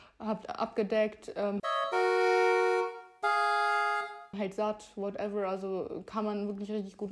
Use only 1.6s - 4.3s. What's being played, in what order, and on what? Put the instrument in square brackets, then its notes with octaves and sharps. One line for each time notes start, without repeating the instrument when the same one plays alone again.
[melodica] C#5 D#5 E5
F#4 A#4
G#4 F5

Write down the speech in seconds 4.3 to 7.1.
hält satt, whatever. Also kann man wirklich richtig gut